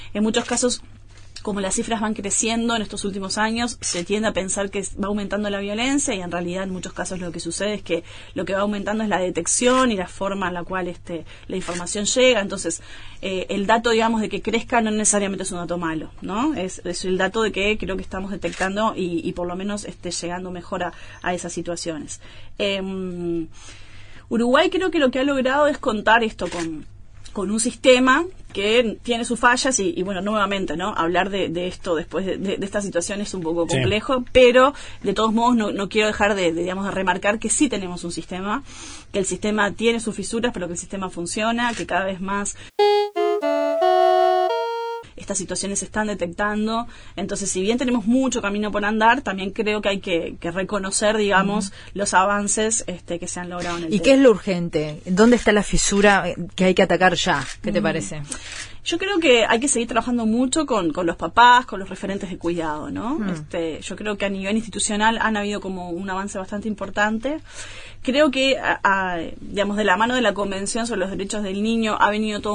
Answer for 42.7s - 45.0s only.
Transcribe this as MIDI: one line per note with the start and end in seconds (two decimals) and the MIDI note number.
42.79 43.04 68
43.16 43.34 65
43.16 43.41 68
43.42 43.72 62
43.42 44.62 76
43.82 44.46 66
44.49 44.98 70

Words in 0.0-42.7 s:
En muchos casos como las cifras van creciendo en estos últimos años, se tiende a pensar que va aumentando la violencia y en realidad en muchos casos lo que sucede es que lo que va aumentando es la detección y la forma en la cual este, la información llega. Entonces, eh, el dato, digamos, de que crezca no necesariamente es un dato malo, ¿no? Es, el dato de que creo que estamos detectando y, por lo menos esté llegando mejor a, esas situaciones. Em, Uruguay creo que lo que ha logrado es contar esto con, con un sistema que tiene sus fallas y, bueno, nuevamente, ¿no? Hablar de, esto después de, esta situación es un poco complejo, pero de todos modos no, no quiero dejar de, digamos, de remarcar que sí tenemos un sistema, que el sistema tiene sus fisuras, pero que el sistema funciona, que cada vez más